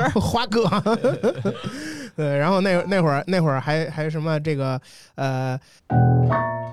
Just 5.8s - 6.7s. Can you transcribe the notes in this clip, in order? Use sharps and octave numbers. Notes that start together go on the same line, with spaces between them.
E1 D3 G#3 F#5 G5
A#2 E5 A#5 C#6 A6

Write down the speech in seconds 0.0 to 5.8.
花蛤。对，然后那那会儿那会儿还还什么这个呃，